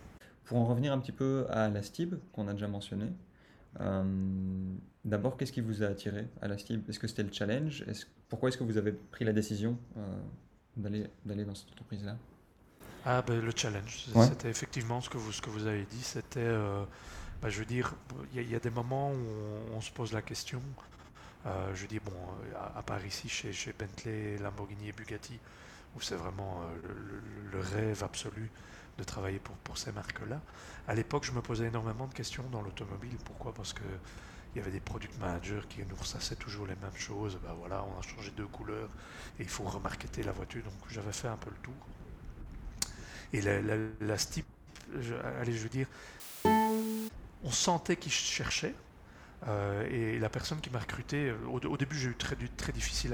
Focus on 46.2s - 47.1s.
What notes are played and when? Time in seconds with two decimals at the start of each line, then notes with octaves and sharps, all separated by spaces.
46.45 A3 A4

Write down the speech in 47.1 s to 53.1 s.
on sentait qu'il cherchait. Euh, et la personne qui m'a recruté, euh, au, début j'ai eu très, très difficile